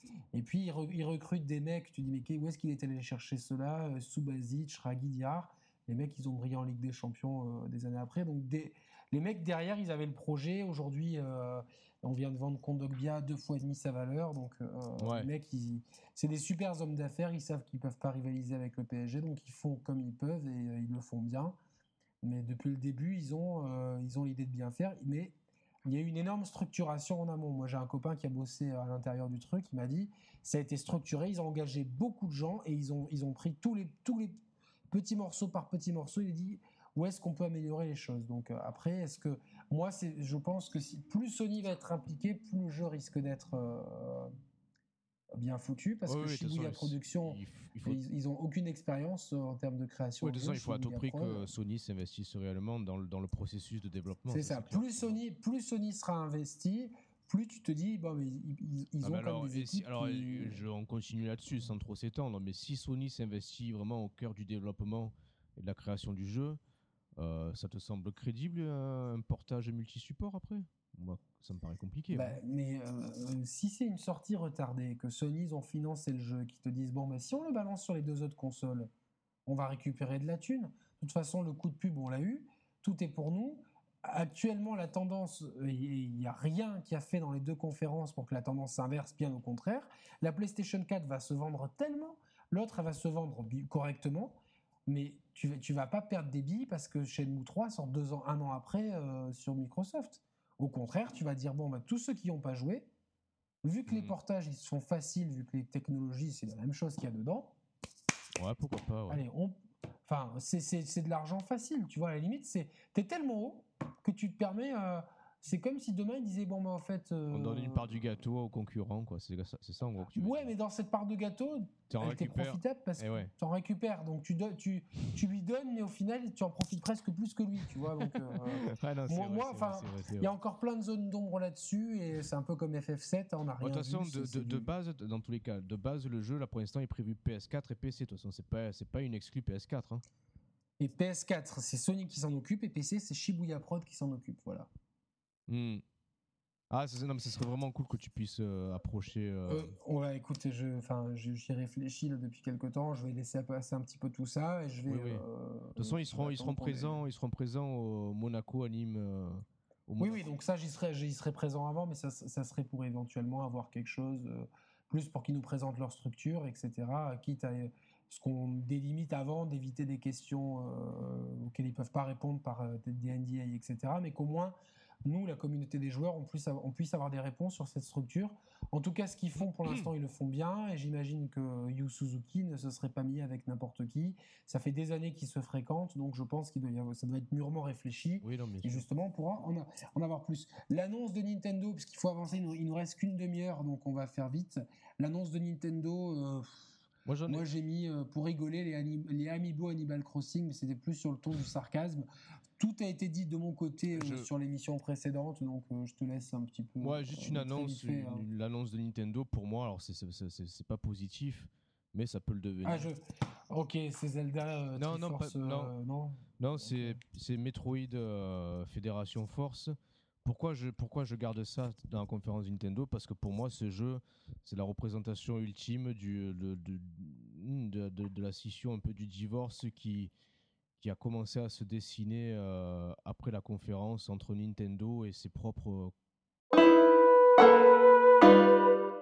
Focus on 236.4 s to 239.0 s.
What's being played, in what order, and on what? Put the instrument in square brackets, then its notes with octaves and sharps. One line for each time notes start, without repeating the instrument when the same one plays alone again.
[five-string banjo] D#4 E4 [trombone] B4
[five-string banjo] A#3 A4 F#5
G3 D#4 F4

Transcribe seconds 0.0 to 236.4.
Et puis, il, re- il recrute des mecs. Tu dis, mais où est-ce qu'il est allé chercher cela Euh, Subasic, Ragi Diar. Les mecs, ils ont brillé en Ligue des Champions euh, des années après. Donc, des, les mecs derrière, ils avaient le projet. Aujourd'hui, on vient de vendre Kondogbia deux fois et demi sa valeur. Donc, Ouais. les mecs, c'est des super hommes d'affaires. Ils savent qu'ils peuvent pas rivaliser avec le PSG, donc ils font comme ils peuvent et ils le font bien. Mais depuis le début, ils ont, euh, ils ont l'idée de bien faire. Mais il y a eu une énorme structuration en amont. Moi, j'ai un copain qui a bossé à l'intérieur du truc. Il m'a dit, ça a été structuré. Ils ont engagé beaucoup de gens et ils ont, ils ont pris tous les, tous les petits morceaux par petits morceaux. Il a dit, où est-ce qu'on peut améliorer les choses? Donc euh, après, est-ce que moi, c'est, je pense que si plus Sony va être impliqué, plus le jeu risque d'être euh, bien foutu parce Oui, que oui, Shibuya façon, Production, il, f- il faut, ils, ils ont aucune expérience euh, en termes de création. ouais, de toute façon, il faut à tout prix Pro, que Sony s'investisse réellement dans le, dans le processus de développement. C'est ça. Plus Sony, plus Sony sera investi, plus tu te dis, bon, mais ils, Ah ont bah comme alors, des et si- alors, qui- je, on continue là-dessus sans trop s'étendre, mais si Sony s'investit vraiment au cœur du développement et de la création du jeu, euh, ça te semble crédible euh, un portage multi-support après? Moi, ça me paraît compliqué. Bah, hein. mais euh, si c'est une sortie retardée, que Sony ont financé le jeu, qui te disent bon bah si on le balance sur les deux autres consoles, on va récupérer de la thune. De toute façon, le coup de pub on l'a eu, tout est pour nous. Actuellement, la tendance, euh, il n'y a rien qui a fait dans les deux conférences pour que la tendance s'inverse, bien au contraire. La PlayStation 4 va se vendre tellement, l'autre elle va se vendre correctement, mais tu tu vas pas perdre des billes parce que Shenmue 3 sort deux ans, un an après euh, sur Microsoft. Au contraire, tu vas dire, bon, bah, tous ceux qui n'ont pas joué, vu que les Mhm. portages ils sont faciles, vu que les technologies, c'est la même chose qu'il y a dedans, Ouais, pourquoi pas. ouais. allez, on... enfin, c'est de l'argent facile, tu vois, à la limite, c'est t'es tellement haut que tu te permets... euh, c'est comme si demain, ils disaient, bon, bah, en fait... On donne une part du gâteau aux concurrents, quoi. C'est ça, c'est ça en gros que tu veux Ouais, dire. mais dans cette part de gâteau, Tu récupères. profitable parce Eh que ouais. tu en récupères. Donc tu, tu, tu lui donnes, mais au final, tu en profites presque plus que lui, tu vois. Donc, euh, Ah non, Moi- enfin, Il y a encore plein de zones d'ombre là-dessus et c'est un peu comme FF7, on n'a Bon, rien De toute façon, vu, de, base, dans tous les cas, de base, le jeu, là, pour l'instant, est prévu PS4 et PC. De toute façon, c'est pas, c'est pas une exclue PS4. hein. Et PS4, c'est Sony qui s'en occupe et PC, c'est Shibuya Prod qui s'en occupe, voilà. Hmm. Ah, ça, non, mais ce serait vraiment cool que tu puisses euh, approcher. euh, Euh, ouais, écoute, je, enfin, j'y réfléchis là, depuis quelques temps. Je vais laisser passer un petit peu tout ça et je vais. Oui, oui. euh, De toute façon, ils seront, ils seront présents, ils seront présents au Monaco, à Nîmes. euh, au Oui, Monaco. oui, donc ça, j'y serais, j'y présent avant, mais ça, ça serait pour éventuellement avoir quelque chose, plus pour qu'ils nous présentent leur structure, etc. Quitte à ce qu'on délimite avant, d'éviter des questions auxquelles ils ne peuvent pas répondre par des- des NDA, etc. Mais qu'au moins, nous, la communauté des joueurs, on puisse, avoir, on puisse avoir des réponses sur cette structure. En tout cas, ce qu'ils font pour l'instant, ils le font bien, et j'imagine que Yu Suzuki ne se serait pas mis avec n'importe qui. Ça fait des années qu'ils se fréquentent, donc je pense avoir, ça doit être mûrement réfléchi. Oui, non, mais Et justement, on pourra en, a- en avoir plus. L'annonce de Nintendo, parce qu'il faut avancer, il nous, il nous reste qu'une demi-heure, donc on va faire vite. L'annonce de Nintendo, euh, moi j'en ai. moi j'ai mis euh, pour rigoler les, ani- les Amiibo Animal Crossing, mais c'était plus sur le ton du sarcasme. Tout a été dit de mon côté euh, Je- sur l'émission précédente, donc euh, je te laisse un petit peu. Ouais, juste une annonce, fait, hein. l'annonce de Nintendo pour moi. Alors c'est c'est- c'est- c'est- c'est pas positif, mais ça peut le devenir. Ah, je... Ok, c'est Zelda. Non, non, pas- non. non. Non, c'est c'est Metroid Fédération Force. Pourquoi je, garde ça dans la conférence Nintendo? Parce que pour moi, ce jeu, c'est la représentation ultime de, la scission, un peu du divorce qui, a commencé à se dessiner euh, après la conférence entre Nintendo et ses propres